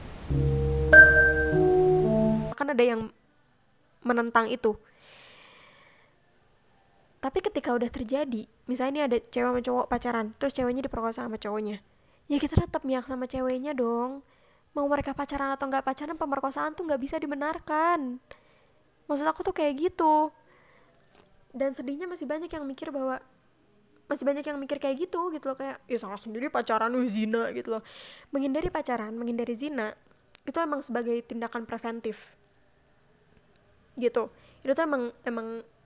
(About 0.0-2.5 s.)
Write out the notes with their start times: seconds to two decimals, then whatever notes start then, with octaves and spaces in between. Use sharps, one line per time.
0.30 C#2 D#3
0.93 D#3 D#5 G6
1.52 D#3 F#4
2.03 A3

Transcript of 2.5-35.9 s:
akan ada yang menentang itu tapi ketika udah terjadi misalnya ini ada cewek sama cowok pacaran terus ceweknya diperkosa sama cowoknya. Ya kita tetap miak sama ceweknya dong. Mau mereka pacaran atau nggak pacaran pemerkosaan tuh nggak bisa dibenarkan. Maksud aku tuh kayak gitu. Dan sedihnya masih banyak yang mikir bahwa masih banyak yang mikir kayak gitu gitu loh. Kayak ya salah sendiri pacaran lu zina gitu loh. Menghindari pacaran menghindari zina itu emang sebagai tindakan preventif. Gitu. Itu tuh emang emang